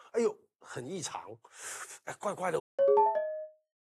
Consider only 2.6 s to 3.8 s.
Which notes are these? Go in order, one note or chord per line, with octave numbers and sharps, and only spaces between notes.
C#5
G#4
A5
E5
D#5